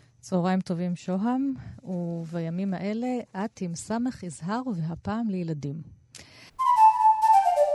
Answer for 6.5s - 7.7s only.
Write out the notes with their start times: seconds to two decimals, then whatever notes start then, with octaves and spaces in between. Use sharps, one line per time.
6.59 C6
6.65 B5
6.76 A5
6.93 B5
6.99 A5
7.22 A5
7.33 G5
7.45 F5
7.56 D5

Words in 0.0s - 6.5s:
צהריים טובים, שוהם, ובימים האלה את עם סמך יזהר והפעם לילדים.